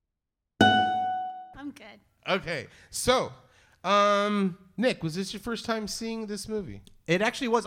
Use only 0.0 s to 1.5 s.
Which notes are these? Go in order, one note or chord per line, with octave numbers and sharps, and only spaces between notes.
F#5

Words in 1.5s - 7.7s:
I'm good. Okay, so, um, Nick, was this your first time seeing this movie? It actually was.